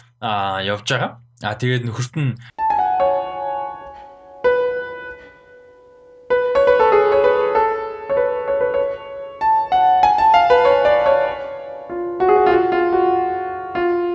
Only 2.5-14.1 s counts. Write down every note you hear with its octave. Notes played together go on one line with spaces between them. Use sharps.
A5
G#5
F#5
C#5
B4
B4
C#5
B4
A4
G#4
C#5
B4
A4
C#5
B4
C#5
B4
C#5
A5
F#5
G#5
A5
F5
B4
C#5
D5
C#5
F4
F#4
G#4
F#4
F4
F#4
F4
F#4
F4